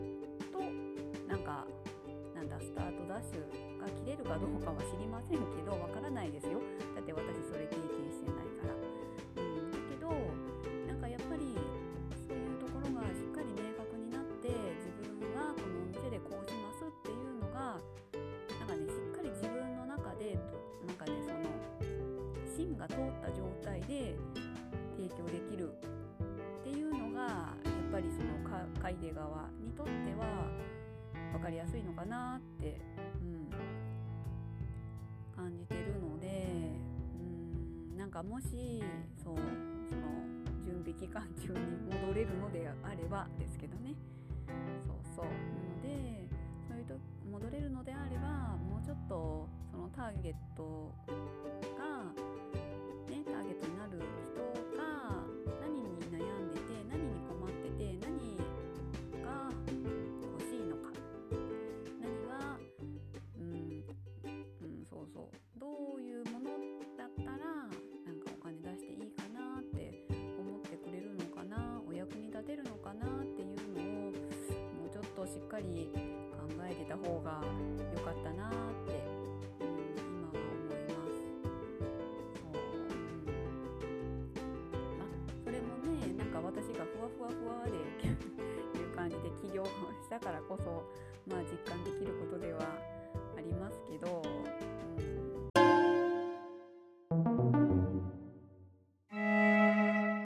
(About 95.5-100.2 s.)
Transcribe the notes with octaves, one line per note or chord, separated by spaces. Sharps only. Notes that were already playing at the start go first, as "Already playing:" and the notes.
D#4 F4 C#5
E3
A#3
B2
D4
F#2
G#3 E5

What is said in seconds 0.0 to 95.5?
となんかなんだスタートダッシュが切れるかどうかは知りませんけどわからないですよだって私それ経験してないから。うん、だけどなんかやっぱりそういうところがしっかり明確になって自分はこのお店でこうしますっていうのがなんかねしっかり自分の中でなんかねその芯が通った状態で提供できる。っていうのがやっぱりその買い手側にとっては分かりやすいのかなってうん。感じてるのでうん。なんかもしそうその準備期間中に戻れるのであればですけどね。そうそう。なのでそういうと戻れるのであればもうちょっとそのターゲットがねターゲットになる人欲しいのか。何がうんうんそうそう。どういうものだったらなんかお金出していいかなって思ってくれるのかな。お役に立てるのかなっていうのをもうちょっとしっかり考えてた方が良かったなって、うん、今は思います。そう。うん。まそれもねなんか私がふわふわふわで感じで起業したからこそまあ、実感できることではありますけど、うん、